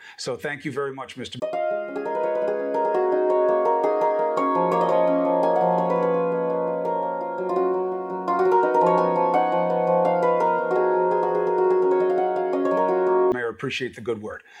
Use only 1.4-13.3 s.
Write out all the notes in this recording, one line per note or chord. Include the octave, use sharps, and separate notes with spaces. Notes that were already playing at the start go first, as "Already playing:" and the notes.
D#5
F4 F5
G#3
C#4
G#4
G#3 A#4
B4
F4 C#5
B4
G#3
G#4
C#4
G#3 A#4
G#4
A#3 F#4
D#4
D#4 C#5
A#3
A#3 A#4
D#4 G#4
D#4 A#4
A#3
C#4 C#5
F3
A#3 C#5
D#5
F3 C#5
C#4
F3
A#3 G#5
F#5
F3
A#3 C#5
B4
F4
B4
F4
A#3
A#3
F4
F4 A#4
A#3
F4
F#3
F4
C#4 F#4
F#3
F4
F#3
C#4 F4
F#4
F#3
A#4
D#4 B4
A#4
F3
C#5
B3 G#5
F3
D#4 F#5
F3
B3
F3
D#4 F5
F3 B4
B3 A#4
F3
D#4 F#4 G#4
F3
B3 G#4
F#4
F3
G#4
F4 A#4
F#4
F#3
G#4
C#4 A#4
C#5
F#3 D#5
F5
F4 F#5
F#3 F5
C#4 D#5
C#5
F#3
A#4
F4 F#4
A#3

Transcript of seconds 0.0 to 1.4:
So thank you very much, Mr.